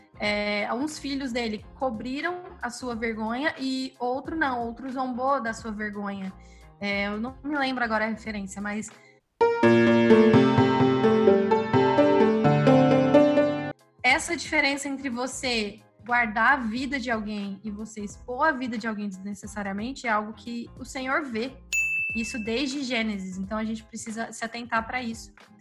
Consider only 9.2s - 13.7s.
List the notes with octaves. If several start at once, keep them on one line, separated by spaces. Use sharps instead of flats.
A#4
A#2
A#2
A3
C3
C3
C3
A3
G3
A4
C3
D4
A3
D3
C4
C4
D4
D4